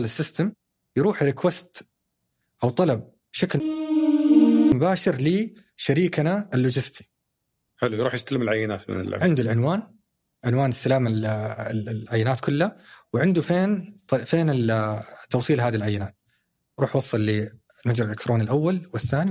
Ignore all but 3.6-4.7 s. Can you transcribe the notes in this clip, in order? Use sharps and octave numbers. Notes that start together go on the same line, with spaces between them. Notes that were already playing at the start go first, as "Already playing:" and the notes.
Already playing: D#4
D4
A#3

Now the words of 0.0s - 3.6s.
ال system يروح request أو طلب بشكل